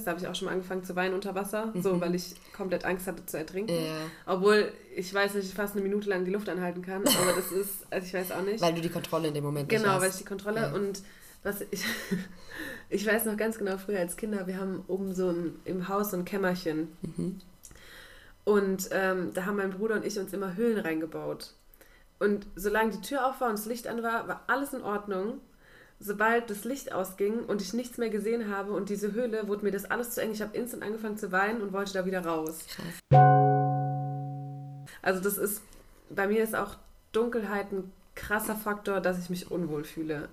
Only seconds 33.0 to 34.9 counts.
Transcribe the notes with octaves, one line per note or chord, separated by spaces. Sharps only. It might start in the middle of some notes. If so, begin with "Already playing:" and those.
C#3 C5 F#5